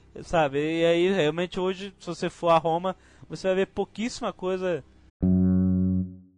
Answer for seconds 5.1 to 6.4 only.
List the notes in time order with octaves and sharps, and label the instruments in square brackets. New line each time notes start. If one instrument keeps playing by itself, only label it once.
[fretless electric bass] F#2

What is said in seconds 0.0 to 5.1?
sabe? E aí realmente hoje, se você for a Roma, você vai ver pouquíssima coisa